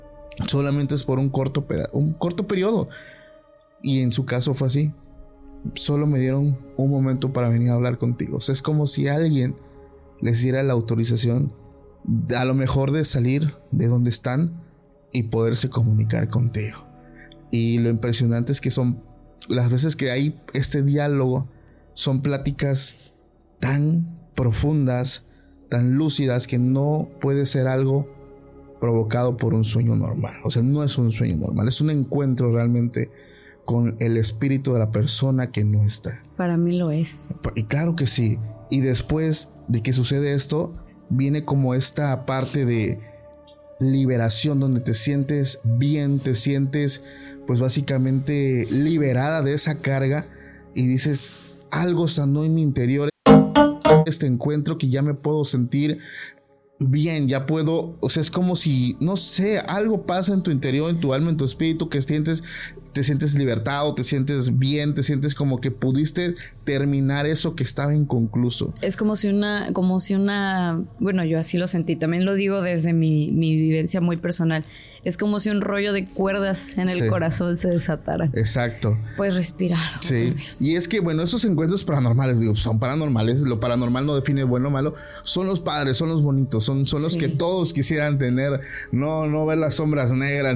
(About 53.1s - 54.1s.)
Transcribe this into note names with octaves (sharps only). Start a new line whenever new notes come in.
G#2 D#3 C4
D4
D#3 D#4